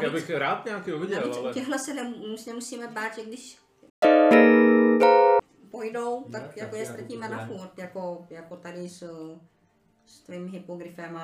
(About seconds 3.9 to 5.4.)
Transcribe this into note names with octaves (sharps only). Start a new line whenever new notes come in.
D#4 A4 C5 D5 D#5 F5
A#3 D#4 G#4 A#4 B4 A#6
G#4 B4 C5 F5 A#5